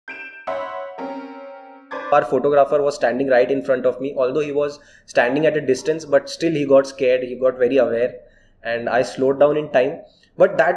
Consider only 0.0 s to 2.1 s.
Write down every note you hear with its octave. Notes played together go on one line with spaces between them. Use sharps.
G6 D7 E7
C#5 E5 F#5 B5 C6
C4 C#4 A#4
B4 C5 D5 D6 G#6 A6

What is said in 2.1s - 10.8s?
our photographer, was standing right in front of me. Although he was standing at a distance, but still he got scared. He got very aware, and I slowed down in time. But that